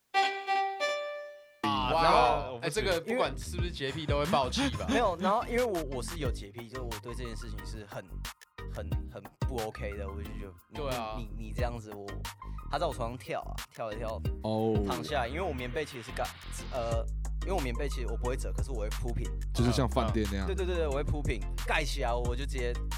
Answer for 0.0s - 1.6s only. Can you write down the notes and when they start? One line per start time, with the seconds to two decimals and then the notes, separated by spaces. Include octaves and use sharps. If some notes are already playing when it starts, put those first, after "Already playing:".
0.15 G4
0.47 G4
0.81 D5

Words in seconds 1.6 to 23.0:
然后，哎，这个不管是不是洁癖都会爆气吧？没有，然后因为我我是有洁癖，就是我对这件事情是很 很很不 OK 的，我就觉得，对啊，你你这样子，我 他在我床上跳啊，跳一跳，哦，躺下，因为我棉被其实是盖，呃，因为我棉被其实我不会折，可是我会铺平，就是像饭店那样，对对对对，我会铺平，盖起来，我就直接